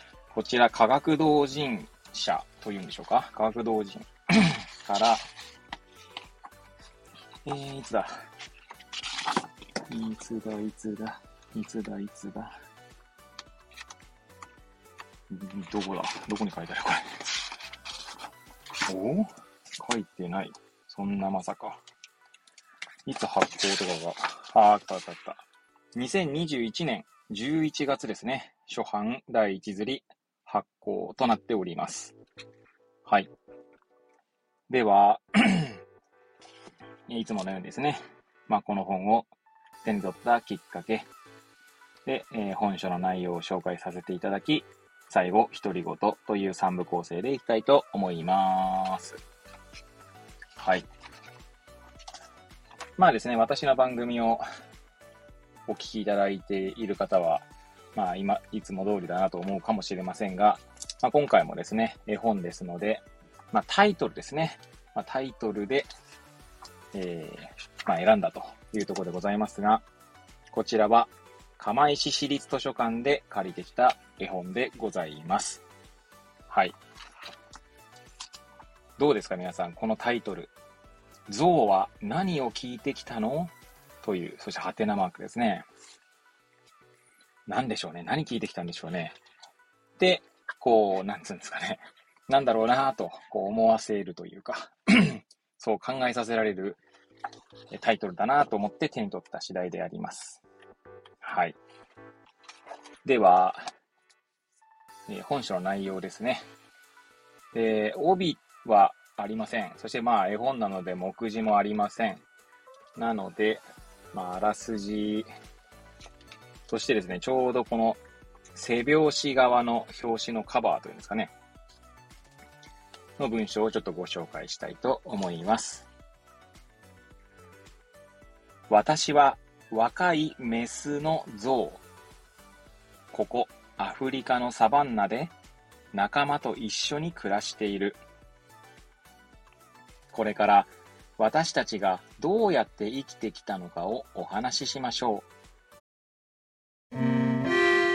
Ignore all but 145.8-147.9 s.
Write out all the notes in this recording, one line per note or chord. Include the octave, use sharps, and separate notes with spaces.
C3 A#3
F4 G4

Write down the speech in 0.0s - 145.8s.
こちら、科学同人者というんでしょうか。科学同人から、えー、いつだいつだ、いつだ、いつだ、いつだ。どこだどこに書いてあるこれ。お？書いてない。そんなまさか。いつ発行とかが。あ、あったあったあった。2021年11月ですね。初版第1釣り 発行となっております。はい。では、いつものようにですね。まあ、この本を手に取ったきっかけで、えー、本書の内容を紹介させていただき、最後、独り言 という3部構成でいきたいと思います。はい。まあですね、私の番組をお聞きいただいている方は、まあ今、いつも通りだなと思うかもしれませんが、まあ今回もですね、絵本ですので、まあタイトルですね。まあタイトルで、えー、まあ選んだというところでございますが、こちらは、釜石市立図書館で借りてきた絵本でございます。はい。どうですか皆さん、このタイトル。象は何を聞いてきたの？という、そしてハテナマークですね。何でしょうね？何聞いてきたんでしょうね？で、こう、なんつうんですかね？なんだろうなぁと、こう思わせるというかそう考えさせられるタイトルだなと思って手に取った次第であります。はい。では、え本書の内容ですね。で、帯はありません。そしてまあ絵本なので目次もありません。なので、まああらすじそしてですね、ちょうどこの背表紙側の表紙のカバーというんですかね。の文章をちょっとご紹介したいと思います。私は若いメスの象。ここアフリカのサバンナで仲間と一緒に暮らしている。これから私たちがどうやって生きてきたのかをお話ししましょう。